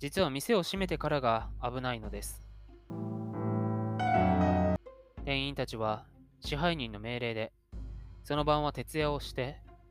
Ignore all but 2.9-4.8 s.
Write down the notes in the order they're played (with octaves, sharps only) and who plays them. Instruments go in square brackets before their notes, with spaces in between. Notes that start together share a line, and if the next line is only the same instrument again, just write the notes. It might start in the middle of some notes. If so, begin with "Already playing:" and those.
Already playing: [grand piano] A2 E3 G3
A2 E3 G3
F#5
F5
F2 D3 F#3 E5
D#5